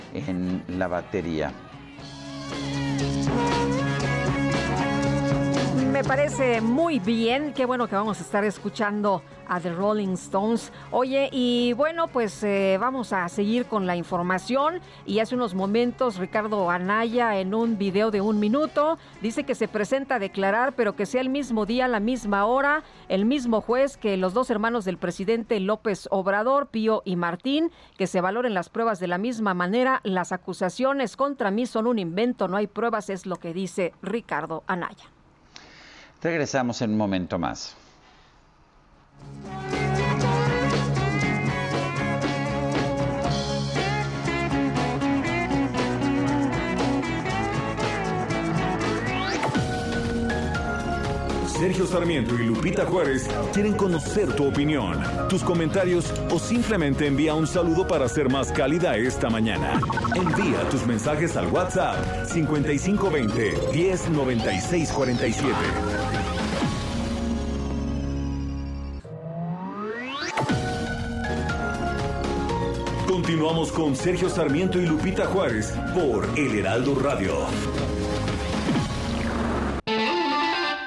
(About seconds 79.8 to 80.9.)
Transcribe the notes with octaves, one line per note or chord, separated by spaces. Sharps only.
A3 A5
A3
F4
E4
C#4
D4
E4
F4 G5
D4
G5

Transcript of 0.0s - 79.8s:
en la batería. Me parece muy bien, qué bueno que vamos a estar escuchando a The Rolling Stones. Oye, y bueno, pues eh, vamos a seguir con la información. Y hace unos momentos Ricardo Anaya en un video de un minuto dice que se presenta a declarar, pero que sea el mismo día, la misma hora, el mismo juez que los dos hermanos del presidente López Obrador, Pío y Martín, que se valoren las pruebas de la misma manera. Las acusaciones contra mí son un invento, no hay pruebas, es lo que dice Ricardo Anaya. Regresamos en un momento más. Sergio Sarmiento y Lupita Juárez quieren conocer tu opinión, tus comentarios o simplemente envía un saludo para ser más cálida esta mañana. Envía tus mensajes al WhatsApp 5520 109647. Continuamos con Sergio Sarmiento y Lupita Juárez por El Heraldo Radio.